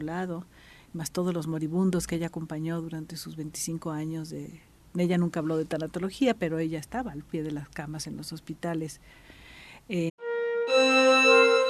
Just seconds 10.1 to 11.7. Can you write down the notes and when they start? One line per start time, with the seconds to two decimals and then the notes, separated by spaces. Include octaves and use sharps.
10.22 A#4
10.70 C4 C5 E6
11.24 A#4 C5